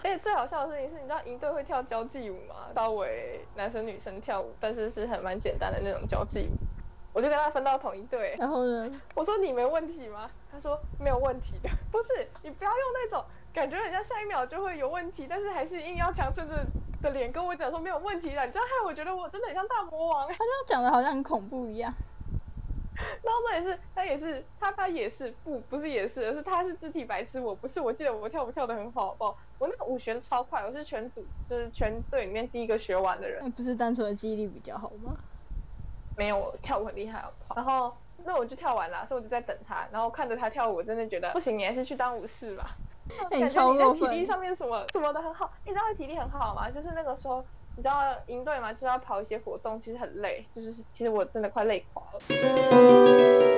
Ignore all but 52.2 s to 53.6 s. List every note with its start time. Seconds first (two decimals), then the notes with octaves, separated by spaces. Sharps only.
52.30 C#5
52.42 C4
52.57 C5
52.71 B3
52.89 G4
53.06 C#5
53.19 E5
53.40 A#4